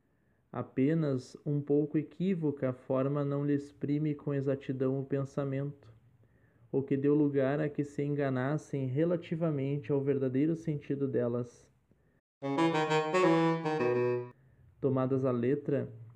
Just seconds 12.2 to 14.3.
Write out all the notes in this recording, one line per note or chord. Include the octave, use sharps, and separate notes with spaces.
C#3
E3
D#3
D#3
F#3
E3
D#3
B2
B2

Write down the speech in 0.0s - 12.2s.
Apenas um pouco equívoca a forma não lhe exprime com exatidão o pensamento o que deu lugar a que se enganassem relativamente ao verdadeiro sentido delas.